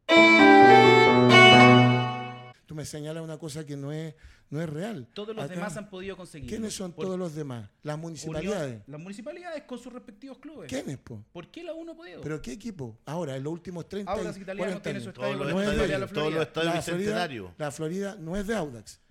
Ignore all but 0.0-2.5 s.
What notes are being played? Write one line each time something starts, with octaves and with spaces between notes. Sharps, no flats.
E4
A3
D4 G4
B2
A4
F#4
B2
A3 F#4
B2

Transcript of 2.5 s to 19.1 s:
Tú me señalas una cosa que no es, no es real. Todos los Acá- demás han podido conseguir. ¿Quiénes son Por- todos los demás? Las municipalidades. Unión- las municipalidades con sus respectivos clubes. ¿Quiénes, po? ¿Por qué la uno ha podido? ¿Pero qué equipo? Ahora, en los últimos 30 Audax y Italiano 40 tiene su estadio Todos los estadios, Florida, bicentenarios. la Florida no es de Audax.